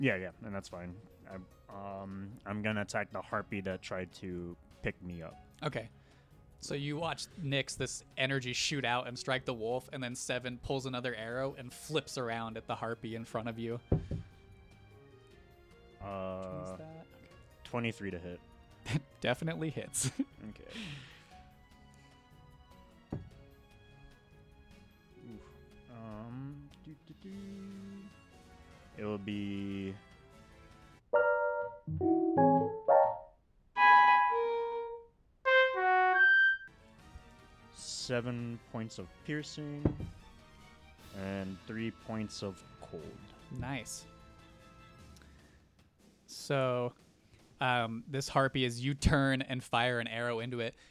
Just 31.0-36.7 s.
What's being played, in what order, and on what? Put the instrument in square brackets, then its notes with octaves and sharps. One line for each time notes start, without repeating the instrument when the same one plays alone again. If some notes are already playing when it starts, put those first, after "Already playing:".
[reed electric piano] B4 D5 A#5 F6
F#2 D#3
D#4 E4 F#4
G#2 E3 C4 G#4 C#5 G#5
A4
C#5 D#5 F5 G5 A5 A#5
[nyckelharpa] G#5 B5
A#4
[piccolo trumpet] C5
F#4
G6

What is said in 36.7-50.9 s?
seven points of piercing and three points of cold. Nice. So, um, this harpy, as you turn and fire an arrow into it,